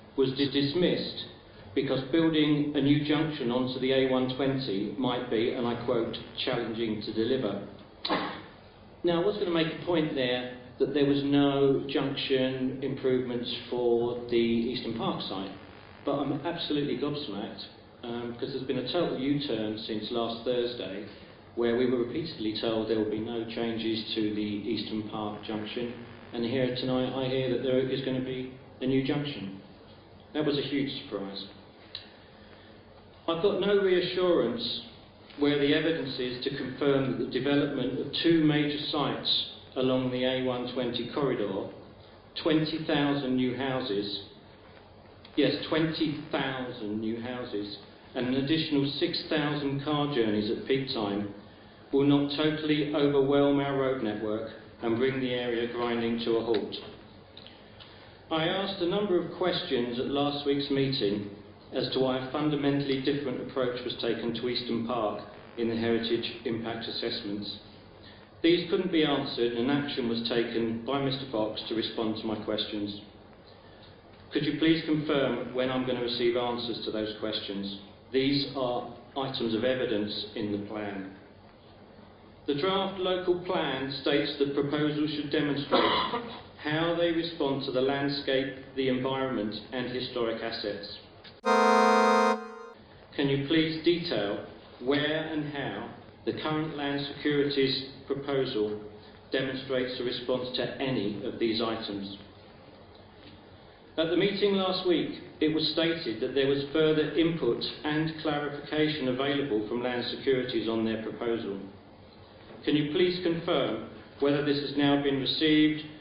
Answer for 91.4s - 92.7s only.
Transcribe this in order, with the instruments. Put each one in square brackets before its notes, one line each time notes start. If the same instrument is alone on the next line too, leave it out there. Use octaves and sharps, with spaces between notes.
[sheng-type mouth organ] A3 B3 A#4 C5 D#6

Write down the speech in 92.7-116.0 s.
Can you please detail where and how the current land securities proposal demonstrates a response to any of these items? At the meeting last week, it was stated that there was further input and clarification available from Land Securities on their proposal. Can you please confirm whether this has now been received,